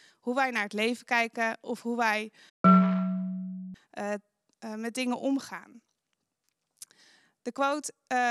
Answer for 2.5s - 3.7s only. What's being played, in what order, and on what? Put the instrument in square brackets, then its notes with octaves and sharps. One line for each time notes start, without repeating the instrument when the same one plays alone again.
[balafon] F#3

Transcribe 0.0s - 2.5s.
hoe wij naar het leven kijken of hoe wij